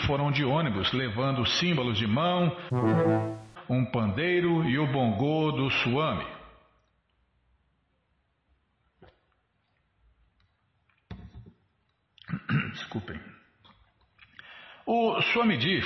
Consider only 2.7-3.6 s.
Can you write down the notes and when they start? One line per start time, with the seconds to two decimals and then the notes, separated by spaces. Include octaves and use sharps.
2.71 B2
2.81 A2
2.92 E3
3.02 A2